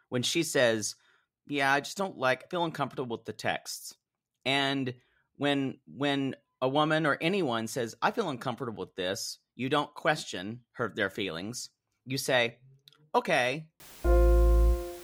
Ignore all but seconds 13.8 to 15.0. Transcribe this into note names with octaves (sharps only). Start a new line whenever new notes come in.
A1 F4 C5